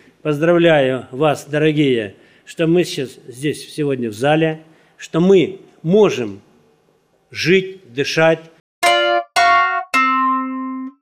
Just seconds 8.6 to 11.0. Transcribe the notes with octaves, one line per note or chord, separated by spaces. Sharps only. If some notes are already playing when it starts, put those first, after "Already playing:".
F4 D5
F#4 F5 C#6
C4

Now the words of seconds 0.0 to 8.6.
поздравляю вас, дорогие, что мы сейчас здесь сегодня в зале, что мы можем жить, дышать,